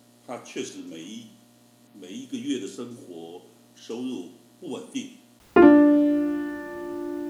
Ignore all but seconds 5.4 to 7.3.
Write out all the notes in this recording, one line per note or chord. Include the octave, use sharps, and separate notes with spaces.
F4
D4